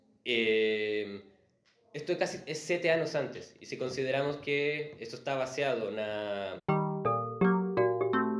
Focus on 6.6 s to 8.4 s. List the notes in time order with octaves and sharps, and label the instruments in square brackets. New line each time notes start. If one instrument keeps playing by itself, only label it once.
[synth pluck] D#3 G3 [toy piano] G4
[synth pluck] A#2 [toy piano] A4
[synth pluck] F#3 A#3 [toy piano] G4
[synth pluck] A#2 [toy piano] F#4
[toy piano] G4
[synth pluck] A3 C4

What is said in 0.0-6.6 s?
Eh, esto es casi es siete años antes, y si consideramos que esto está basado en